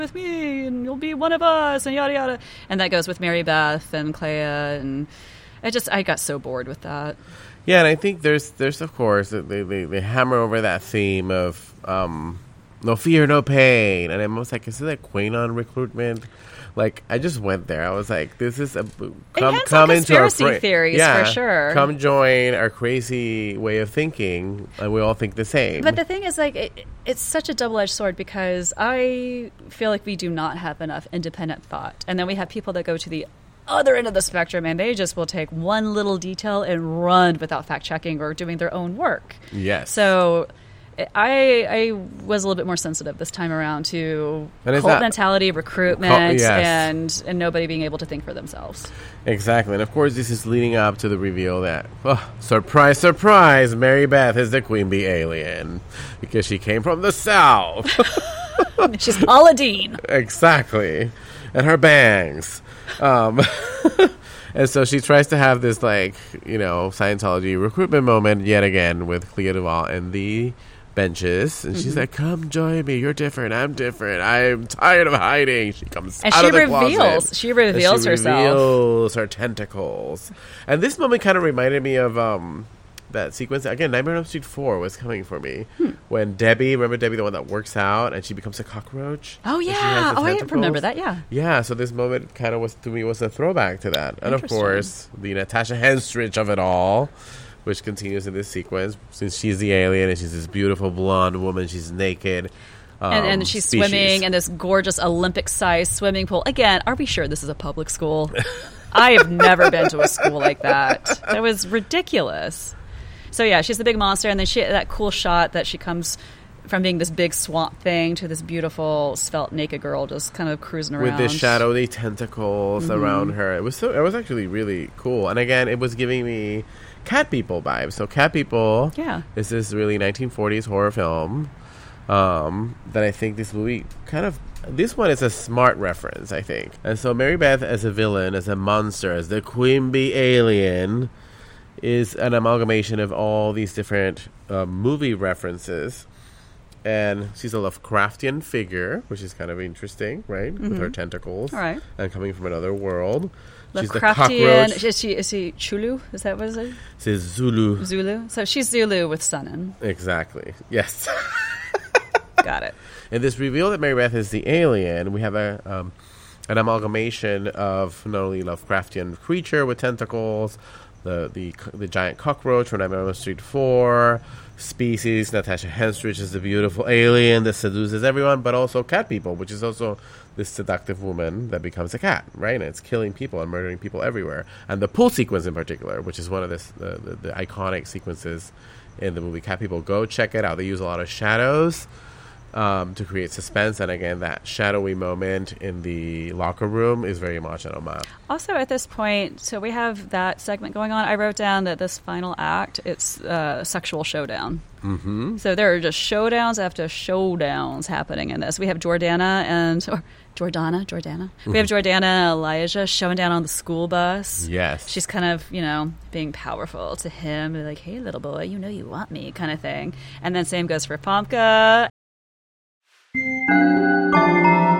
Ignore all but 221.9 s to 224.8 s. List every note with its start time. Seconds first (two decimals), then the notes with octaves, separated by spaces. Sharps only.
223.15 C4 C7
223.48 F#3 D4 F5 F#6
223.76 G4
224.12 E3 F3 D5 E5 A5 D6 C7
224.44 E5 A#5